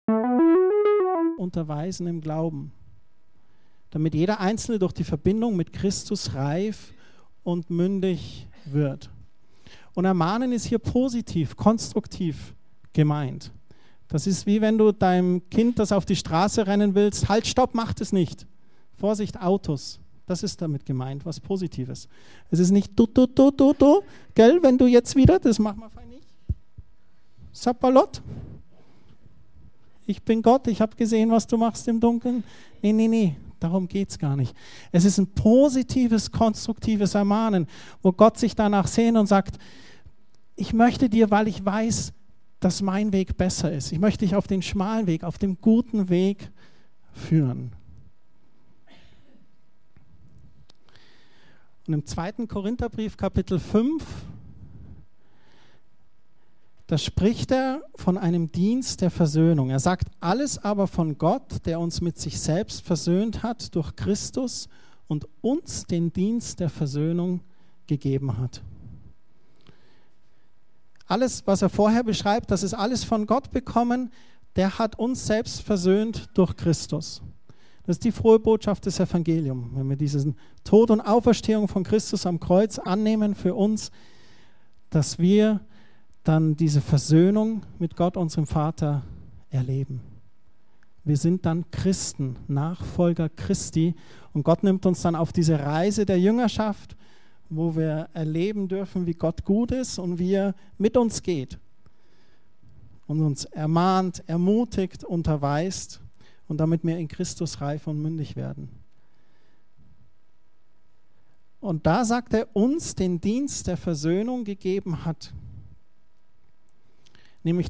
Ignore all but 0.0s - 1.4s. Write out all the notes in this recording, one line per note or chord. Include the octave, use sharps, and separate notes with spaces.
A3
B3
E4
F#4
G#4
G#4
F#4
E4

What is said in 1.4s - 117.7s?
unterweisen im Glauben, damit jeder Einzelne durch die Verbindung mit Christus reif und mündig wird. Und ermahnen ist hier positiv, konstruktiv gemeint. Das ist wie wenn du deinem Kind, das auf die Straße rennen willst, halt, stopp, macht es nicht. Vorsicht, Autos. Das ist damit gemeint, was Positives. Es ist nicht du, du, du, du, du, gell, wenn du jetzt wieder, das machen wir fein nicht. Sapalot, ich bin Gott, ich habe gesehen, was du machst im Dunkeln. Nee, nee, nee, darum geht es gar nicht. Es ist ein positives, konstruktives Ermahnen, wo Gott sich danach sehnt und sagt, ich möchte dir, weil ich weiß, dass mein Weg besser ist. Ich möchte dich auf den schmalen Weg, auf dem guten Weg führen. Und im zweiten Korintherbrief, Kapitel 5, da spricht er von einem Dienst der Versöhnung. Er sagt, alles aber von Gott, der uns mit sich selbst versöhnt hat durch Christus und uns den Dienst der Versöhnung gegeben hat. Alles, was er vorher beschreibt, das ist alles von Gott bekommen, der hat uns selbst versöhnt durch Christus. Das ist die frohe Botschaft des Evangeliums. Wenn wir diesen Tod und Auferstehung von Christus am Kreuz annehmen für uns, dass wir dann diese Versöhnung mit Gott, unserem Vater, erleben. Wir sind dann Christen, Nachfolger Christi und Gott nimmt uns dann auf diese Reise der Jüngerschaft, wo wir erleben dürfen, wie Gott gut ist und wie er mit uns geht und uns ermahnt, ermutigt, unterweist und damit wir in Christus reif und mündig werden. Und da sagt er uns den Dienst der Versöhnung gegeben hat nämlich